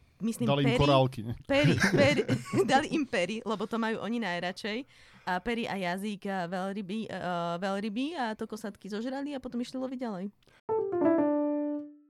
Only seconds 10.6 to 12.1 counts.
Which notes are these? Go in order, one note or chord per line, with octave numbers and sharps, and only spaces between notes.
A4
G4
F4
D4
E4
D4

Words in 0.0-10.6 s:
myslím, Dali im pery, korálky, ne? pery, pery, dali im pery, lebo to majú oni najradšej. A pery a jazyk a veľryby, uh, veľryby a to kosatky zožrali a potom išli loviť ďalej.